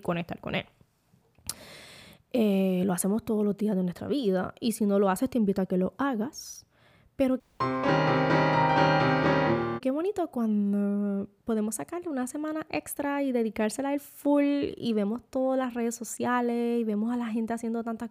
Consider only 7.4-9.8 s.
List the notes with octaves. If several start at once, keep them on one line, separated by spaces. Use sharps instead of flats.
C3 C6
D#3 G3 C#4
C3
D#3 G3 C#4
C3 A#5
G5
D#3 G3 C#4
C3
D#3 G3 C#4
A#2